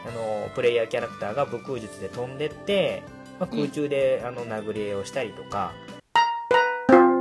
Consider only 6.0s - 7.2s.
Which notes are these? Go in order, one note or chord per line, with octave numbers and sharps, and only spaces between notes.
A#5
B4 A#5
C4 F4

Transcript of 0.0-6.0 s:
あの、プレイヤーキャラクターが武空術で飛んでって、まあ、空中であの殴り合いをしたりとか、